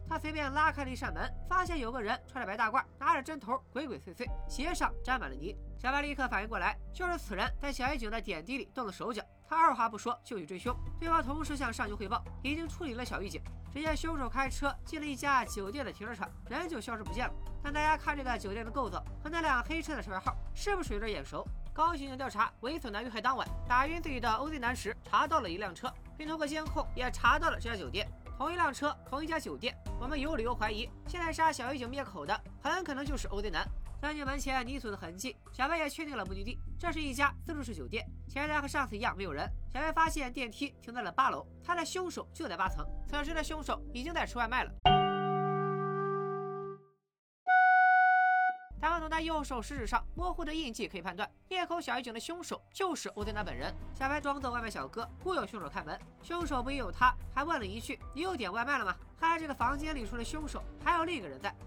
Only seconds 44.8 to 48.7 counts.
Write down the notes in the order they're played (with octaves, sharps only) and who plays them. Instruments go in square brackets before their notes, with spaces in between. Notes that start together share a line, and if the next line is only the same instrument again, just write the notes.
[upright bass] D3 G3 [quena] G4 [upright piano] F#5 F7 G7
[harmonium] F#5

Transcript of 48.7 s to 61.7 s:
但从他右手食指上模糊的印记可以判断，灭口小狱警的凶手就是欧德娜本人。小白装作外卖小哥，忽悠凶手开门。凶手不疑有他，还问了一句：“你又点外卖了吗？”看来这个房间里除了凶手，还有另一个人在。